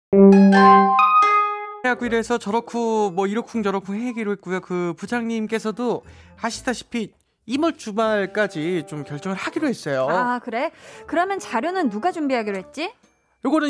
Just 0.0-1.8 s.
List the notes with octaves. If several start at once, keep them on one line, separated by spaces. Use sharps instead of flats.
G3
G#5
G5 A5 C6
D#6
G#4